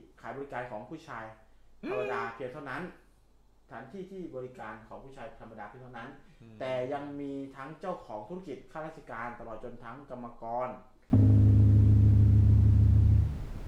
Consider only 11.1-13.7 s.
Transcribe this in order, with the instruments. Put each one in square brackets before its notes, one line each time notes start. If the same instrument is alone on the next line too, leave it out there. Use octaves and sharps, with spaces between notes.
[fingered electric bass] D1 G#2 C4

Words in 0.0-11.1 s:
ขายบริการของผู้ชายธรรมดาเพียงเท่านั้นสถานที่ที่บริการของผู้ชายธรรมดาเพียงเท่านั้นแต่ยังมีทั้งเจ้าของธุรกิจข้าราชการตลอดจนทั้งกรรมกร